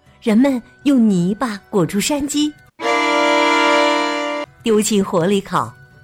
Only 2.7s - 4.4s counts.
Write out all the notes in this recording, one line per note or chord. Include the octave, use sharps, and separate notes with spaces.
D4 E4 A#4 D5 F5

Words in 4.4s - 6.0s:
丢进火里烤；